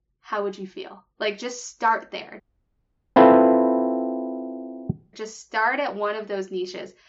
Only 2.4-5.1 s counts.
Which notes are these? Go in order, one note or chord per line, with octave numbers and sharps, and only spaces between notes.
C4 E4 F4 A4 B4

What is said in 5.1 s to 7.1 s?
Just start at one of those niches.